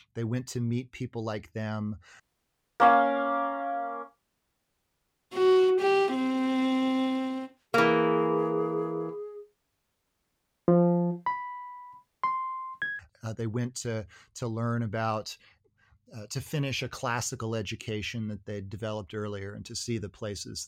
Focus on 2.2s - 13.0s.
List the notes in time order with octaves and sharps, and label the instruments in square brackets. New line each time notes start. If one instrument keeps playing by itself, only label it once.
[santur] A#3 C#4 F5
[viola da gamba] F#4
G4
C4
[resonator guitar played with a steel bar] E3 A#3 [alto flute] G#4
[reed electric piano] F3
B5
C6
G#6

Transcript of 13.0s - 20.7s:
Uh, they went to to learn about uh, to finish a classical education that they'd developed earlier and to see the places